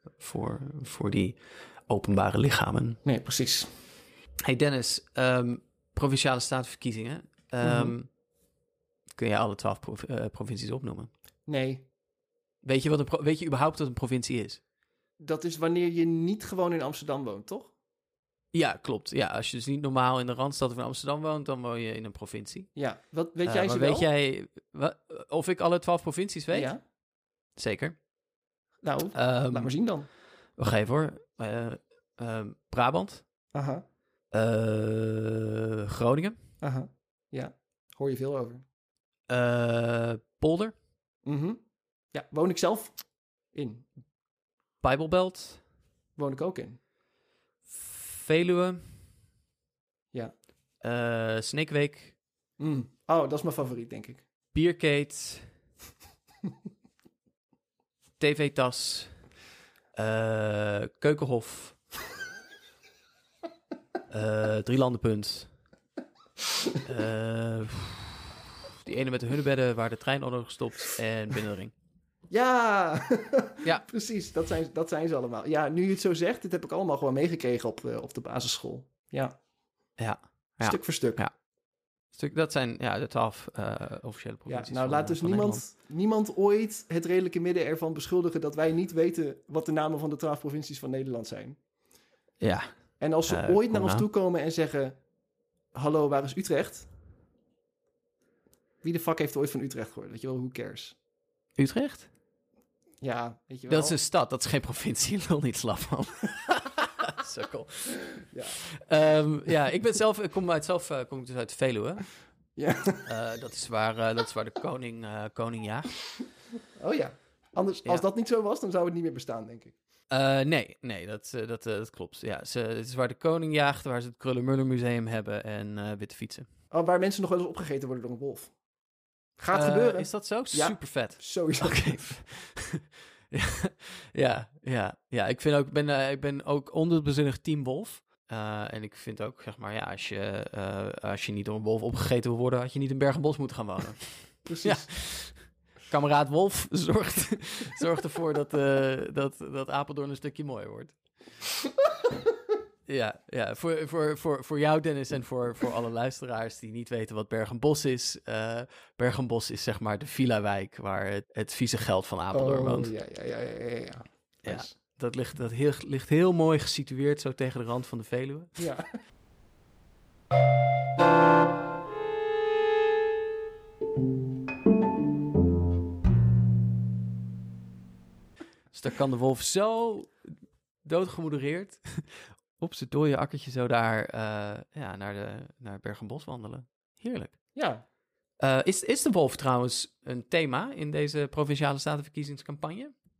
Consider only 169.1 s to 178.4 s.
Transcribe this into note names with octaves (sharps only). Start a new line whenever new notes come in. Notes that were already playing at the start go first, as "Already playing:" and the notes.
C3 D5 E5 F5
E3 D4 F4 C5
G#4 A4
A4
C3
D#7
A3
A5
D3
F2
A#2 F#3